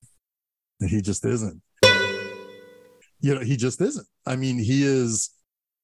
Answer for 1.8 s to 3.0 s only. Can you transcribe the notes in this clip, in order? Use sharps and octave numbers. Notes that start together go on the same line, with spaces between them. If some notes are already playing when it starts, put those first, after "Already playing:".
B4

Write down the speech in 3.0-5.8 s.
you know he just isn't i mean he is